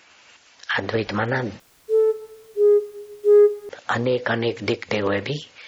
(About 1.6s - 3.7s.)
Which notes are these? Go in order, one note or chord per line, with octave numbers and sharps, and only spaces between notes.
A4
G#4
G#4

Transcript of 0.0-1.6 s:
अद्वैत माना